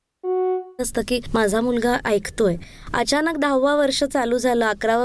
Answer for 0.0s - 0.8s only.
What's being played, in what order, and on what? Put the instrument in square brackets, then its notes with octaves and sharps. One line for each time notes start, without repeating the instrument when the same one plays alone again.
[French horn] F#4